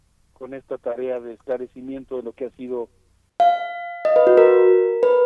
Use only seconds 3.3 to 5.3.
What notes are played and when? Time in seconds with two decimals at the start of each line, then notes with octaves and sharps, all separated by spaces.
3.40 F5
4.05 D#5
4.16 B4
4.27 F#4
4.37 A#4
5.03 B4